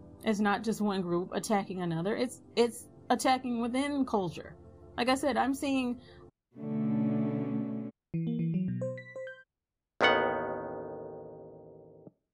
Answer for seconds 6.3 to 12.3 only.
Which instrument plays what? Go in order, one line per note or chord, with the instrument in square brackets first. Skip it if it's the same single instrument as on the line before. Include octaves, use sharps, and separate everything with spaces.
[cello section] B2 D3 A3 C#4
[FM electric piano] E3
A#3
E3
F#3
B2
C5
B6
C5
G6
[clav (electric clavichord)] A1 D#2 D#3 B3 F#5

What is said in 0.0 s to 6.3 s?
It's not just one group attacking another. It's it's attacking within culture. Like I said, I'm seeing